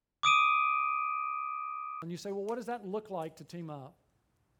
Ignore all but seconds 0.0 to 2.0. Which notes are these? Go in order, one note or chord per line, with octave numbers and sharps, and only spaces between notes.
D6 D#6 D7 D#7